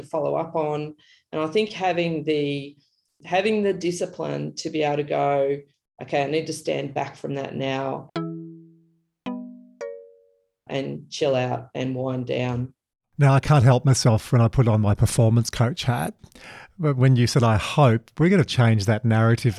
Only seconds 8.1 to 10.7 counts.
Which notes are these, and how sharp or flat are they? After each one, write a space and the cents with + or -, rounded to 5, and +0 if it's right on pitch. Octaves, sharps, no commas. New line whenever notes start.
E3 +10 E4 -10 G#4 +15
G3 +0 B3 +0 D#5 +0
A#4 +5 C#5 +25